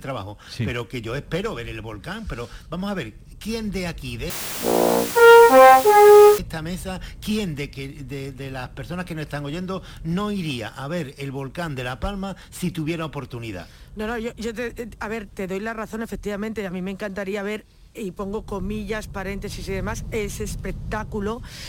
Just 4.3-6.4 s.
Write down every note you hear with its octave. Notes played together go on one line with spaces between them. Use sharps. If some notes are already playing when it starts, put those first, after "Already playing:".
A#1
A#4
C4
G#4